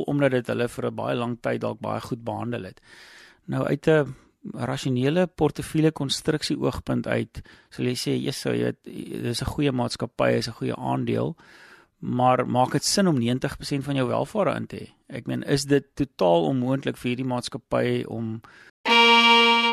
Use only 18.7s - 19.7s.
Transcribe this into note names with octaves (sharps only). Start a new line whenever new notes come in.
A#3 A#4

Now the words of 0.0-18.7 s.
omdat dit hulle vir 'n baie lang tyd dalk baie goed behandel het. Nou uit 'n rasionele portefeulje konstruksie oogpunt uit sal jy sê jy sou jy dis 'n goeie maatskappy is 'n goeie aandeel maar maak dit sin om 90% van jou welvaart in te hê ek meen is dit totaal onmoontlik vir hierdie maatskappy om